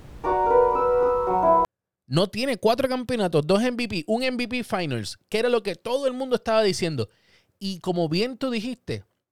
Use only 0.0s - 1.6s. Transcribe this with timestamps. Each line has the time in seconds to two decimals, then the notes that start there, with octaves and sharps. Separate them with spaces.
0.24 F#4 D5 A#5 D6
0.46 A#4 B4
0.71 D6 E6
1.00 D#6 E6
1.27 F#3
1.43 E4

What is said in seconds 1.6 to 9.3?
No tiene cuatro campeonatos, dos MVP, un MVP Finals, que era lo que todo el mundo estaba diciendo. Y como bien tú dijiste,